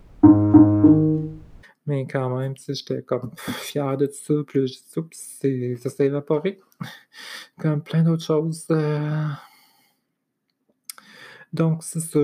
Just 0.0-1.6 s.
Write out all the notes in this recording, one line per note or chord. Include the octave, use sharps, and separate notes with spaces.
G#2
G#2
D#3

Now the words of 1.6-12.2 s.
Mais quand même, tu sais, j'étais comme fier de tout ça, puis là, j'ai ça, puis ça s'est évaporé. comme plein d'autres choses. Euh, donc, c'est ça.